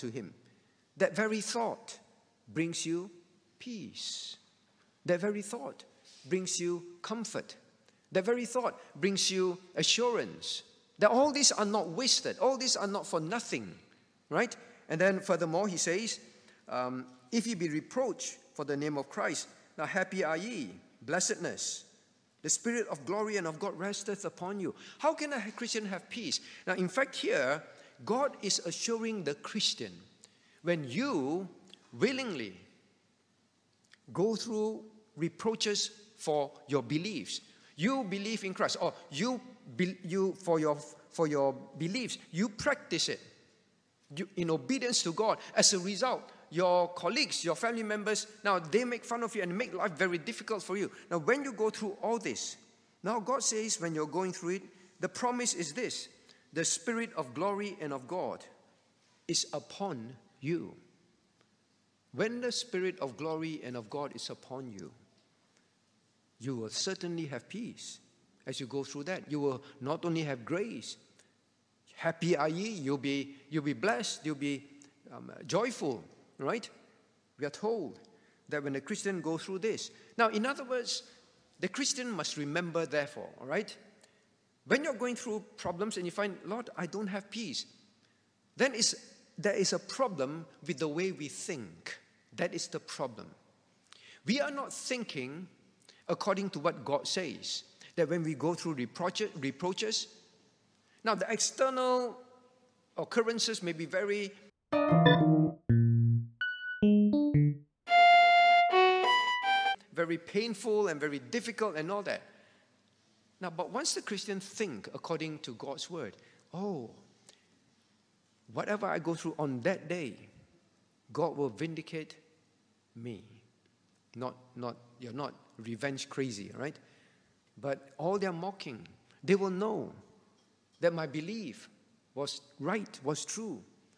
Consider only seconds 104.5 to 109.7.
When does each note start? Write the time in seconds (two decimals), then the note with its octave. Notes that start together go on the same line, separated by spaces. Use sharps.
104.72 D4 D5 D#5 A#5
104.88 E3 F4
105.06 D3 B4 A6
105.20 D#3
105.70 A#2
106.41 F#6
106.83 G#3
107.13 D4
107.34 D3
107.89 F5
108.71 F#4
109.05 B5
109.43 G5